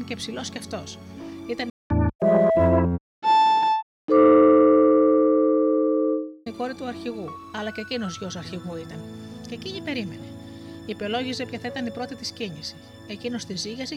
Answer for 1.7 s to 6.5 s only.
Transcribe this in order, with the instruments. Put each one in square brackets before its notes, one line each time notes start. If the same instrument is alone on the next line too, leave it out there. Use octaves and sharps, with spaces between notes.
[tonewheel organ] E2 A2 D4
[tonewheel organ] F3 G3 G#3 [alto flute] E5
[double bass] F2 [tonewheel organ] F3 E4
[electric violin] A5
[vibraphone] D#4 A4 C5 D6